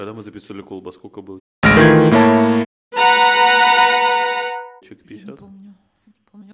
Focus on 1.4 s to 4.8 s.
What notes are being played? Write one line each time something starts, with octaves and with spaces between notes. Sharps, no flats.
A1 D2 G#3 F6 A#6 D7
D#3 E3 A3 F4 G#6
A2 A#3 E4 C#5 A5
B4 F#5 A#5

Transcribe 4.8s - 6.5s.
Человек 50? Я не помню. не помню.